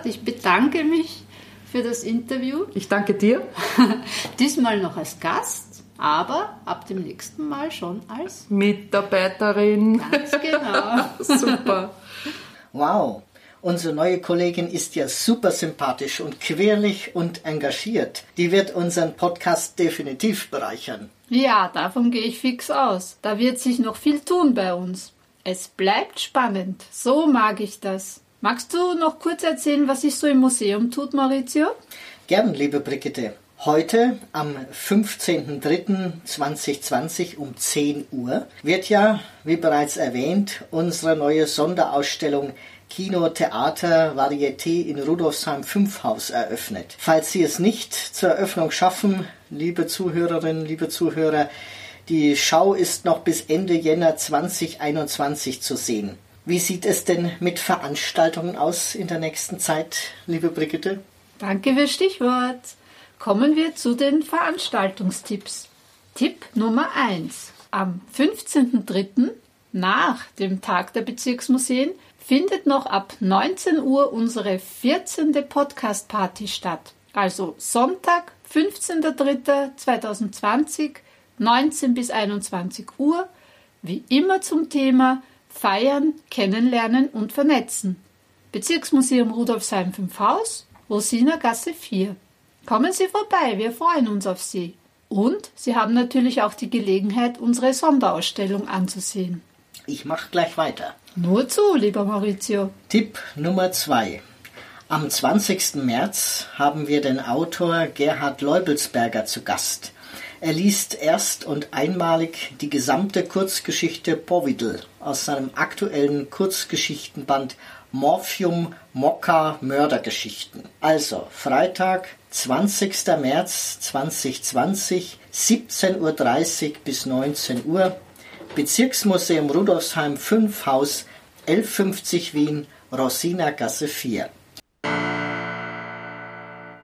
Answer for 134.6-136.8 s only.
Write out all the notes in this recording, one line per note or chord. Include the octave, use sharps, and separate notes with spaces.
A#1 D3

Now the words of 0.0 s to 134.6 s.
Ich bedanke mich für das Interview. Ich danke dir. Diesmal noch als Gast, aber ab dem nächsten Mal schon als Mitarbeiterin. Ganz genau. Super. Wow. Unsere neue Kollegin ist ja super sympathisch und quirlig und engagiert. Die wird unseren Podcast definitiv bereichern. Ja, davon gehe ich fix aus. Da wird sich noch viel tun bei uns. Es bleibt spannend. So mag ich das. Magst du noch kurz erzählen, was sich so im Museum tut, Maurizio? Gern, liebe Brigitte. Heute, am 15.03.2020 um 10 Uhr, wird ja, wie bereits erwähnt, unsere neue Sonderausstellung Kino, Theater, Varieté in Rudolfsheim 5 Haus eröffnet. Falls Sie es nicht zur Eröffnung schaffen, liebe Zuhörerinnen, liebe Zuhörer, die Schau ist noch bis Ende Jänner 2021 zu sehen. Wie sieht es denn mit Veranstaltungen aus in der nächsten Zeit, liebe Brigitte? Danke für Stichwort. Kommen wir zu den Veranstaltungstipps. Tipp Nummer 1. Am 15.03. nach dem Tag der Bezirksmuseen findet noch ab 19 Uhr unsere 14. Podcast-Party statt. Also Sonntag, 15.03.2020, 19 bis 21 Uhr, wie immer zum Thema Feiern, Kennenlernen und Vernetzen. Bezirksmuseum Rudolfsheim 5 Haus, Rosina Gasse 4. Kommen Sie vorbei, wir freuen uns auf Sie. Und Sie haben natürlich auch die Gelegenheit, unsere Sonderausstellung anzusehen. Ich mache gleich weiter. Nur zu, lieber Maurizio. Tipp Nummer zwei. Am 20. März haben wir den Autor Gerhard Leubelsberger zu Gast. Er liest erst und einmalig die gesamte Kurzgeschichte Povidel aus seinem aktuellen Kurzgeschichtenband Morphium Mokka Mördergeschichten. Also Freitag, 20. März 2020, 17.30 Uhr bis 19 Uhr Bezirksmuseum Rudolfsheim 5 Haus 1150 Wien, Rosina Gasse 4.